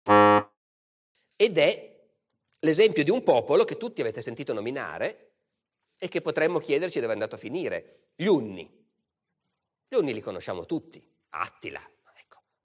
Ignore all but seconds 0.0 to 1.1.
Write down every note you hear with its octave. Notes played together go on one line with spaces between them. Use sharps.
G#2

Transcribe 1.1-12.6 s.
ed è l'esempio di un popolo che tutti avete sentito nominare e che potremmo chiederci dove è andato a finire. Gli Unni. Gli Unni li conosciamo tutti. Attila. Ecco.